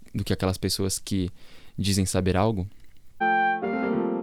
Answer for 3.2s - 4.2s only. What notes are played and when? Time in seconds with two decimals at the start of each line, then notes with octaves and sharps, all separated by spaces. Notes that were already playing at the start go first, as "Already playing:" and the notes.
Already playing: F3 A3 G5
3.62 G3 A#3 F5
3.72 A3 C4
3.82 G3 A#3
3.92 F3 A3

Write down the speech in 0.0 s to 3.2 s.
do que aquelas pessoas que dizem saber algo